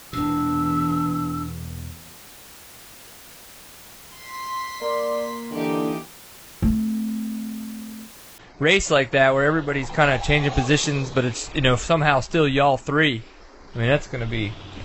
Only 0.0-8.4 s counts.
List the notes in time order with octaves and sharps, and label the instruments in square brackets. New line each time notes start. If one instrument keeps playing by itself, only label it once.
[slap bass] E1 A#2 [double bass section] E2 [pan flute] D4 [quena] E6
[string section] C6 B6
[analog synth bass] A#3 [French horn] D5
[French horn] D3 [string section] E3 D#4 G4
[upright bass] A3 C4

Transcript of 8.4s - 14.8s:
race like that where everybody's kind of changing positions, but it's you know somehow still y'all three. I mean, that's going to be